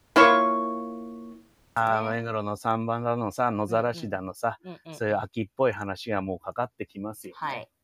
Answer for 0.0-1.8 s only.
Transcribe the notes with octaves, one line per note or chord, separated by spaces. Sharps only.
A#3 E4 F4 C#5